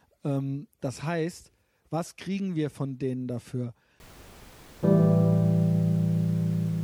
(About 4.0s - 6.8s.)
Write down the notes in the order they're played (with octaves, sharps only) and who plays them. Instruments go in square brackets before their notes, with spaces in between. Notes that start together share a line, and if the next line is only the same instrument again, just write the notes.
[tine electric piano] A2 E3 G3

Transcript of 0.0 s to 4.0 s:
Ähm, das heißt, was kriegen wir von denen dafür?